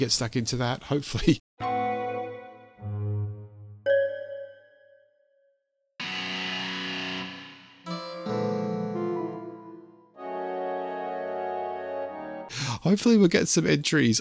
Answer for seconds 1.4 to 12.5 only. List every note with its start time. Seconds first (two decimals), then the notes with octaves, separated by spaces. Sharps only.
1.60 A2 C4 B4 F#5 C#6
2.80 G#2
3.86 C#5 D5
6.01 F#2 B3
7.86 F3 E4 D5
8.26 A#2 D3 E3 G#3
8.95 F4
9.16 E4 B5
10.17 F#2 A3 C#4 F#4 C#5 D#5
12.08 D#2 G3 D#4 C#5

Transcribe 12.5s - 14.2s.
hopefully we'll get some entries.